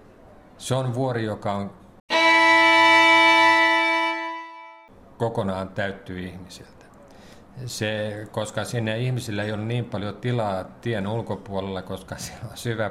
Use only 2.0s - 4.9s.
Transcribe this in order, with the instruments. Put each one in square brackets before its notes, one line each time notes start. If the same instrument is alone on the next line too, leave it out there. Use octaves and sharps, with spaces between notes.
[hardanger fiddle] E4 A5